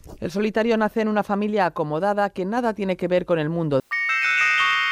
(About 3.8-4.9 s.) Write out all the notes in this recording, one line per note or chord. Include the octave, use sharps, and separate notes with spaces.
D6 A#6 C#7
E6 G6 C7 E7
E6 F#6 C#7 D#7
D#6 A#6 C7 D7 E7 F7
C#6 D#6 A#6 F7 G7
C7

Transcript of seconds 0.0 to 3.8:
El solitario nace en una familia acomodada que nada tiene que ver con el mundo